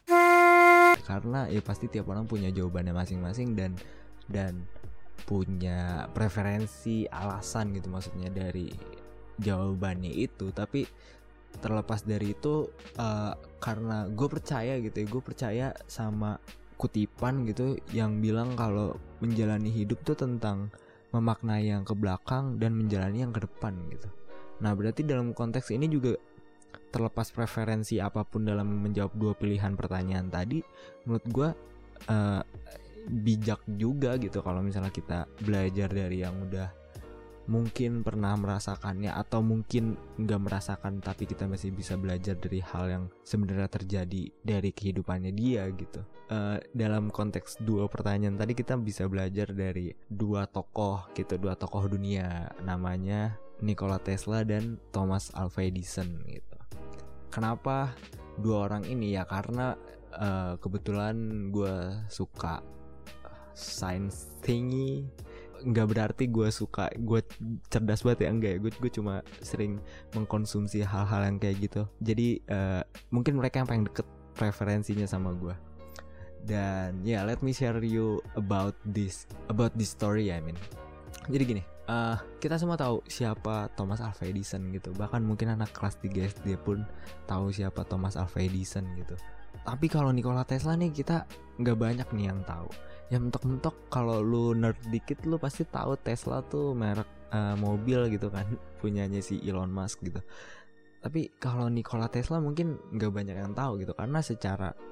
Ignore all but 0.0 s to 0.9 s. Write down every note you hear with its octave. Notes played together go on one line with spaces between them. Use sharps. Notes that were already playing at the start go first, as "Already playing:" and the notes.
F4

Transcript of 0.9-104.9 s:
Karena ya pasti tiap orang punya jawabannya masing-masing dan dan punya preferensi alasan gitu maksudnya dari jawabannya itu. Tapi terlepas dari itu uh, karena gue percaya gitu ya gue percaya sama kutipan gitu yang bilang kalau menjalani hidup tuh tentang memaknai yang ke belakang dan menjalani yang ke depan gitu. Nah berarti dalam konteks ini juga terlepas preferensi apa pun dalam menjawab dua pilihan pertanyaan tadi menurut gue uh, bijak juga gitu kalau misalnya kita belajar dari yang udah mungkin pernah merasakannya atau mungkin nggak merasakan tapi kita masih bisa belajar dari hal yang sebenarnya terjadi dari kehidupannya dia gitu. Eh, dalam konteks dua pertanyaan tadi kita bisa belajar dari dua tokoh gitu, dua tokoh dunia namanya Nikola Tesla dan Thomas Alva Edison gitu. Kenapa dua orang ini ya karena eh, kebetulan gue suka science thingy nggak berarti gue suka gue cerdas banget ya enggak ya. Gue gue cuma sering mengkonsumsi hal-hal yang kayak gitu. Jadi uh, mungkin mereka yang paling deket preferensinya sama gue dan ya yeah, let me share you about this about this story I mean. Jadi gini uh, kita semua tahu siapa Thomas Alva Edison gitu. Bahkan mungkin anak kelas 3 SD pun tahu siapa Thomas Alva Edison gitu. Tapi kalau Nikola Tesla nih kita nggak banyak nih yang tahu ya mentok-mentok kalau lu nerd dikit lu pasti tahu Tesla tuh merek uh, mobil gitu kan punyanya si Elon Musk gitu. Tapi kalau Nikola Tesla mungkin nggak banyak yang tahu gitu karena secara